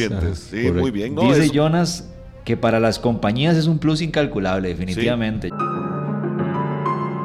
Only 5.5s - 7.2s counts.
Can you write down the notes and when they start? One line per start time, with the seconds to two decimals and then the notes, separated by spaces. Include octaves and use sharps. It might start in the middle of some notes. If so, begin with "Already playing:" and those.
Already playing: F#2 D3 G#3 E6
5.59 F3 D#6
5.76 F#2
5.92 D3
6.07 G#3
6.24 F3
6.39 F#2
6.54 D3 B5
6.70 G#3
6.85 F3 C6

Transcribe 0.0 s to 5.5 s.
Clientes, sí, muy bien. Dice Jonas que para las compañías es un plus incalculable, definitivamente.